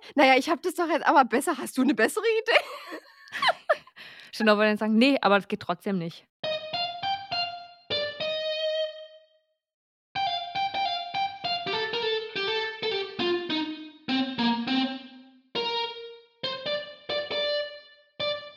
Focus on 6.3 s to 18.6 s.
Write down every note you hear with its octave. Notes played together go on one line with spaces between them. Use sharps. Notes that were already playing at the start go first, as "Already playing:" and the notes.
D#5
F5
G5
F5
D5
D#5
G5
F5
G5
G5
F5
G5
F5
G4
A4
A#4
A4
G4
A4
A4
G4
F4
D#4
C4
A#3
C4
A#4
C5
D5
D5
D5
D5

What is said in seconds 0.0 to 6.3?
Naja, ich habe das doch jetzt aber besser. Hast du eine bessere Idee? Schon aber dann sagen, nee, aber das geht trotzdem nicht.